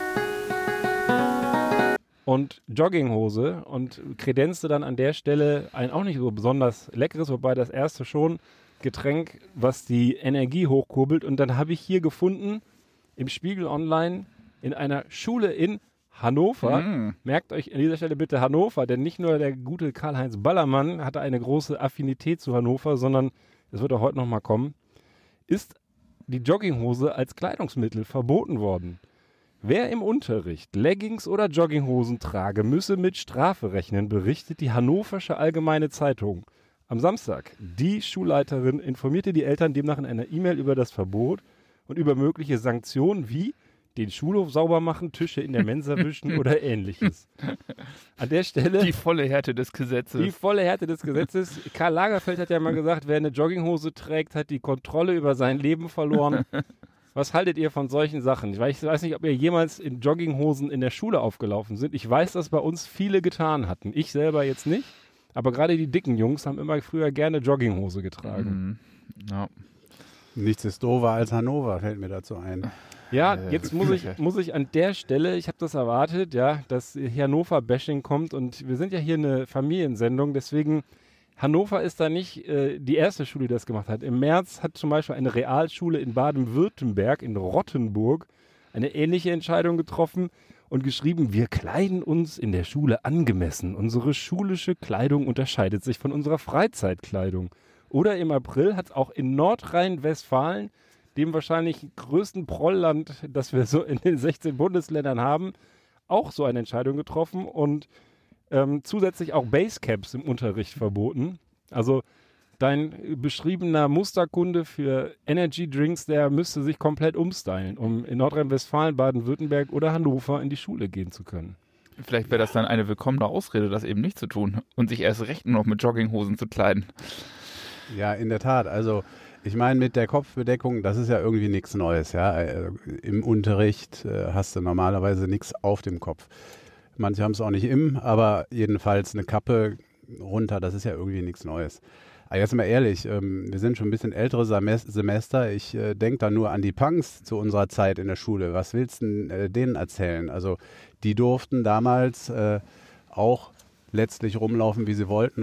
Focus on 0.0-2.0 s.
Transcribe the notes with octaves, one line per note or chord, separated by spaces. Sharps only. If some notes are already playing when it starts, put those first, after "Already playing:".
Already playing: D#4 F#4
G#4
F#4
G#4
F#4
B3
C#4
C#4
D#4
G#4
F#4